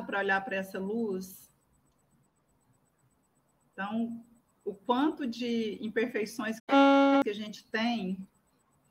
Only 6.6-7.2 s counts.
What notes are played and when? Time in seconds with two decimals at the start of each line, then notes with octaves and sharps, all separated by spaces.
6.70 C#4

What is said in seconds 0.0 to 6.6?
para olhar para essa luz? Então, o quanto de imperfeições